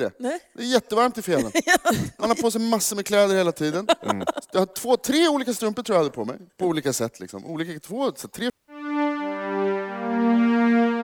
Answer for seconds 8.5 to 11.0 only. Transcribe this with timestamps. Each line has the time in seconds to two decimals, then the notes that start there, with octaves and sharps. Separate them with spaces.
8.68 D4
9.18 G3
9.86 A#3